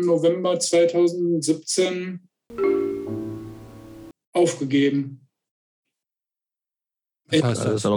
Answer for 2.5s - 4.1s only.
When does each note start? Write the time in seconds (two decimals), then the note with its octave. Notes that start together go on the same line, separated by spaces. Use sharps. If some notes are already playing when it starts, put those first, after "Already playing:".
Already playing: A#3
2.58 G4
2.63 D4 F4
3.06 A2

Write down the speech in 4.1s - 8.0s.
aufgegeben. Was heißt das? das ist aber